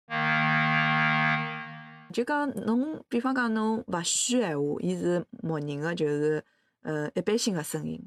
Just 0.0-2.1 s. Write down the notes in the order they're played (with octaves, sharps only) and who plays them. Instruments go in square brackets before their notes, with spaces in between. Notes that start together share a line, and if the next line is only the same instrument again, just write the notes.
[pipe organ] D#3 A#3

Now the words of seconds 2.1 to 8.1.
就讲侬，比方讲侬勿虚闲话，伊是默认个，就是呃一般性个声音。